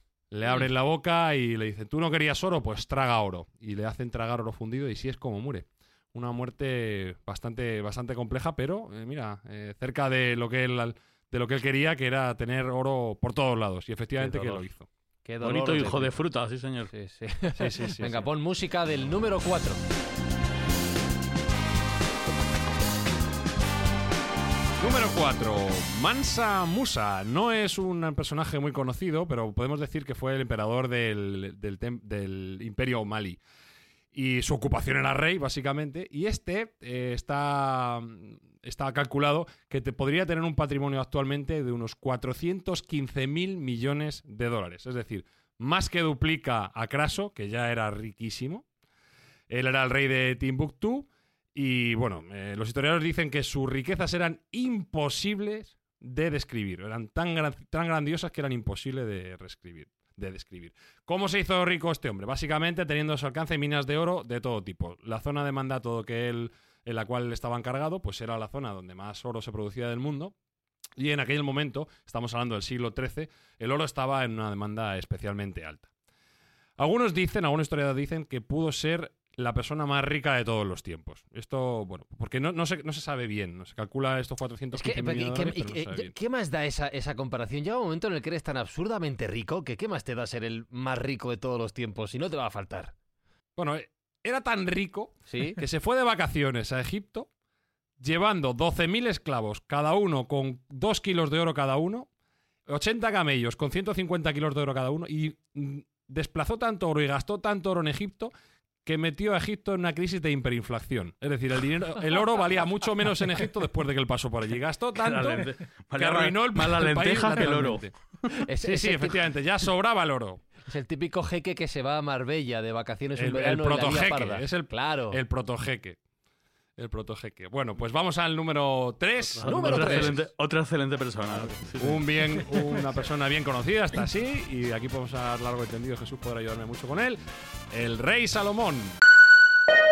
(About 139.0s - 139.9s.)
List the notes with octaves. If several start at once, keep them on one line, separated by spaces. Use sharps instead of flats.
F#6
D#5